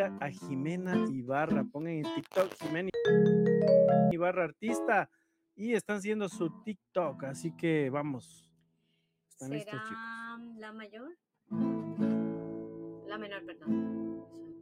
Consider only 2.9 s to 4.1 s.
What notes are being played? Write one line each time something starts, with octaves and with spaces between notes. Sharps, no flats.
A#4
C#3 F3 G#3 G#4
G#4
A#4
D#5
C#5
C#3 F3 G#3 F5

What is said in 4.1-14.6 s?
Ibarra Artista y están siguiendo su TikTok. Así que vamos. ¿Están listos, chicos? ¿Será la mayor? La menor, perdón.